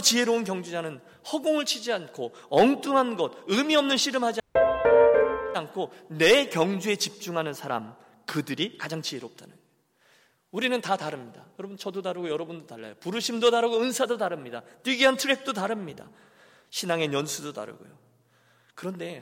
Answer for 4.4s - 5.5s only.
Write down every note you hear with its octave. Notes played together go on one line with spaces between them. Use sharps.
C5 E5
A#4 D5
A4 C5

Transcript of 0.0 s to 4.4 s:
지혜로운 경주자는 허공을 치지 않고 엉뚱한 것, 의미 없는 씨름하지